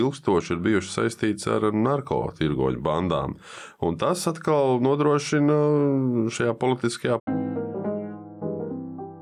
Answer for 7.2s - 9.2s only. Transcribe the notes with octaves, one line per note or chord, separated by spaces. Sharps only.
G#2 E3 C4
A#3
G3
G#3
G2 E3 G#3
A#3
C4
G4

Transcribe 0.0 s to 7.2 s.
ilgstoši ir bijušas saistītas ar narkotiku bandām. Un tas atkal nodrošina šajā politiskajā